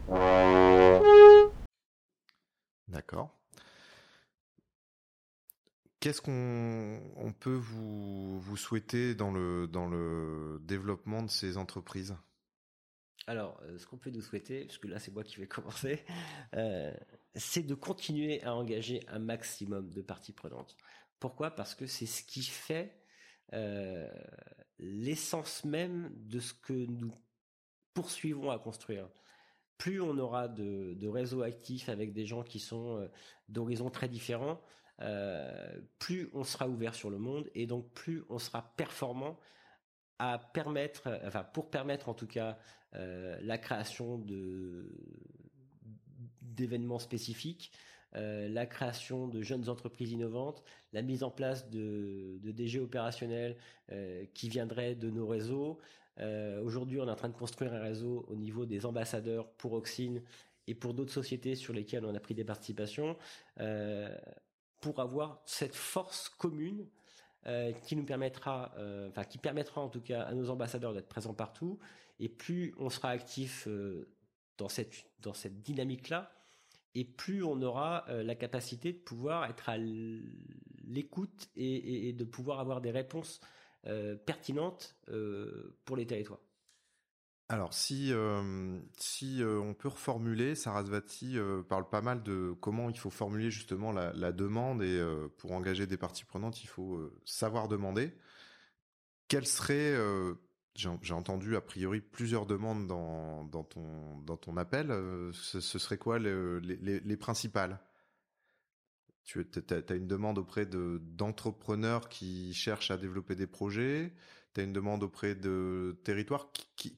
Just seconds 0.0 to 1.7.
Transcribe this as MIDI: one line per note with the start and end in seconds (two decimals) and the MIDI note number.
0.10 0.96 42
1.01 1.41 68